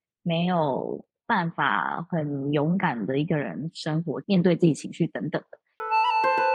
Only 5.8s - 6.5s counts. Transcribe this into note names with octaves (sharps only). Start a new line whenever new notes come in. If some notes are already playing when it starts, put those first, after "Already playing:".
Already playing: A4 B4
A5
B5
A5
C5
B4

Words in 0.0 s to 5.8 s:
没有办法很勇敢的一个人生活，面对自己情绪等等的，